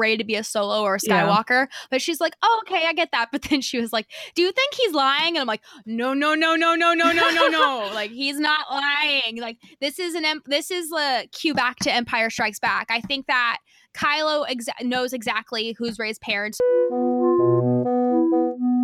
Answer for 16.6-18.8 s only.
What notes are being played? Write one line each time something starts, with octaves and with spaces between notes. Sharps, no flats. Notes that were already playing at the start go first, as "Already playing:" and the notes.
Already playing: B4
F4
B3
F4
B2
B3
B3
E4
B3
B3